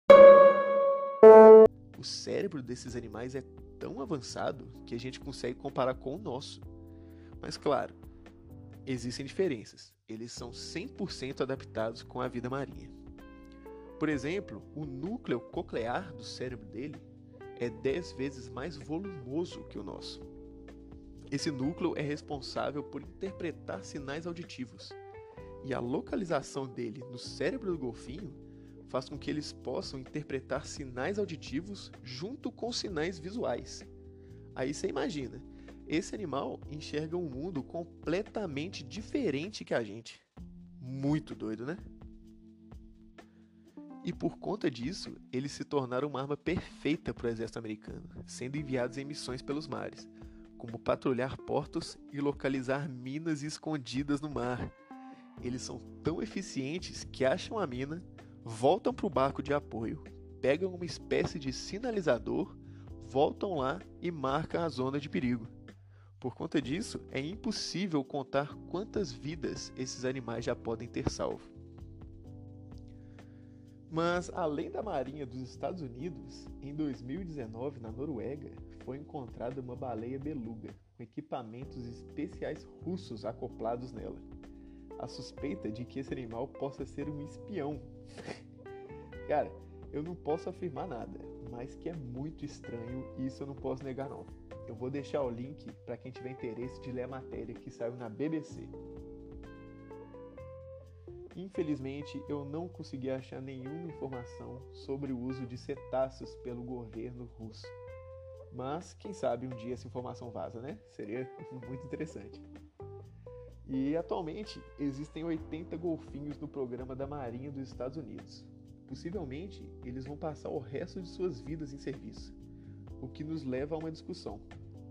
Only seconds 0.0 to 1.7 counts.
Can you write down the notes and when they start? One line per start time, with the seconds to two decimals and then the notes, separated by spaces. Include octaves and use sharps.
0.10 C#5
1.23 A3